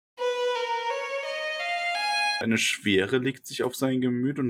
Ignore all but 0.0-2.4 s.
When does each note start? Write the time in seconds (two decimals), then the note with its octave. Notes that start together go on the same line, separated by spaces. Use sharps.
0.19 B4
0.55 A#4
0.90 C#5
1.25 D#5
1.59 F5
1.95 G#5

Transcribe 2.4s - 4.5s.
eine Schwere legt sich auf sein Gemüt und